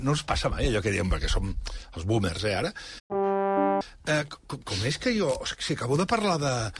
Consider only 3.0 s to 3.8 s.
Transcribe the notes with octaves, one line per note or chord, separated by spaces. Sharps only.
G3 G4
D4